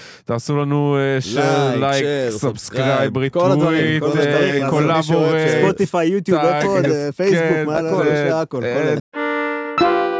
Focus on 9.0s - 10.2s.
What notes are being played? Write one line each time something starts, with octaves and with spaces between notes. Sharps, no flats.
D4 A#4
F4 G4 B4 E6